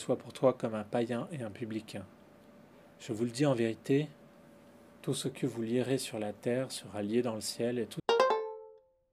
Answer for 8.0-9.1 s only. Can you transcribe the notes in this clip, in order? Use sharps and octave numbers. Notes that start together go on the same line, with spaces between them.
A#4
C5
A4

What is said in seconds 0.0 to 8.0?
soit pour toi comme un païen et un publicain. Je vous le dis en vérité, tout ce que vous lierez sur la terre sera lié dans le ciel, et tout